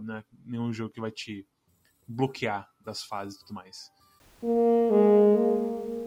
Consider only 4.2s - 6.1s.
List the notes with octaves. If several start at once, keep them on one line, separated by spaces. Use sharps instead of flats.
A#3
G#3
A#3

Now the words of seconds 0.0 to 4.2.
Não é nenhum jogo que vai te bloquear das fases e tudo mais.